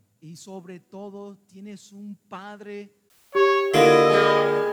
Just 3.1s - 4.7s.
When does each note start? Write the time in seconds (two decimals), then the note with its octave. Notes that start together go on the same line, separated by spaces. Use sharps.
3.35 G4 C#5
3.74 D3 A#3 E4 F4 D#5
4.09 G3 G#3